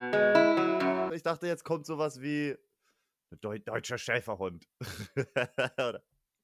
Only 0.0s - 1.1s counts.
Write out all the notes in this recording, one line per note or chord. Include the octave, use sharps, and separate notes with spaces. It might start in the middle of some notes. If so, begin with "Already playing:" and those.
Already playing: B2
G#3
E4
F#3
F#2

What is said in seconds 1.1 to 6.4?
Ich dachte, jetzt kommt sowas wie deutscher Schäferhund. Oder?